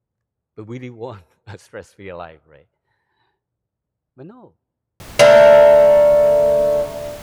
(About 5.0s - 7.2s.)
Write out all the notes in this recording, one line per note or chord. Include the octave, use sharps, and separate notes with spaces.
D3 A3 A#4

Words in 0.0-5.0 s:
but we really want a stress free life, right? But no,